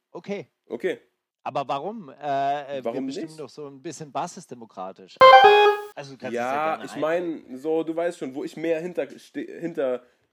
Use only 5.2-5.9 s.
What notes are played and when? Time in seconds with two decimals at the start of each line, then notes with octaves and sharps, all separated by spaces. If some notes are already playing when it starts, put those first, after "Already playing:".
5.21 C5
5.33 G5
5.44 G#4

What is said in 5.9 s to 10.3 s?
Also ja, ja ich meine, so, du weißt schon, wo ich mehr hinter, hinter